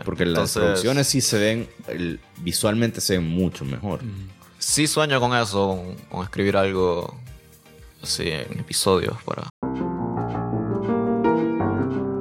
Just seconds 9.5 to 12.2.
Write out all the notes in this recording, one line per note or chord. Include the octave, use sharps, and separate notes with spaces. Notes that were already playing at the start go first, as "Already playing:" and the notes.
C2
F3
A#2
A#1
A#1
A2
G3
A#3
A#3
E3 A#4
E3
G1
C3
G3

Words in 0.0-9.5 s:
Porque las producciones sí se ven, el- visualmente se ven mucho mejor. Sí sueño con eso, con, con escribir algo así en episodios para...